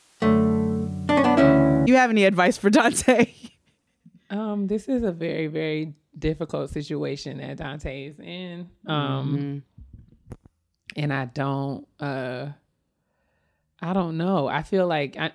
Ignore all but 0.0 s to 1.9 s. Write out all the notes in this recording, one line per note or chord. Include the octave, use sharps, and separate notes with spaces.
F#2 D3 A3
D4
C#4
B3 D4
D2 C#3 E3 C#4 E4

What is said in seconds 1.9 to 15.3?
you have any advice for Dante? Um, this is a very, very difficult situation that Dante is in. Um and I don't uh I don't know. I feel like I,